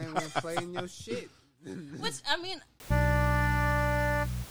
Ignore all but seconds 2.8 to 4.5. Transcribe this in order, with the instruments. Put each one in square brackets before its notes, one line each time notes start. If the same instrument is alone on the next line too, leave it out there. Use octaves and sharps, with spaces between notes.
[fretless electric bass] B1 [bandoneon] D4 D5